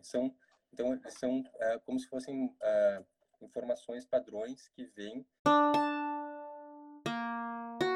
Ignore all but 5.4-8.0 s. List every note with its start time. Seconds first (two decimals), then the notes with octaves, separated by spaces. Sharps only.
5.46 D4
5.74 A5
7.06 A#3
7.81 F#4